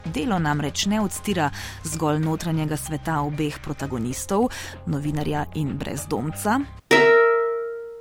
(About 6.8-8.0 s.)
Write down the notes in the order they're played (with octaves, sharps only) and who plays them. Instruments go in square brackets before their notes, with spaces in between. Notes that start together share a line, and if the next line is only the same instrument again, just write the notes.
[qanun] A#4 E5